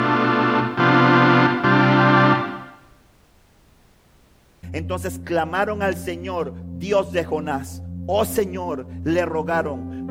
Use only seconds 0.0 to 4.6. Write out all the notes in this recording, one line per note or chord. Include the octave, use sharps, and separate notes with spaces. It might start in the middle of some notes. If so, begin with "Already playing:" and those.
Already playing: B2 A3 D4 F4
C3 F3 B3 D4 F4
C3 G3 D4 F4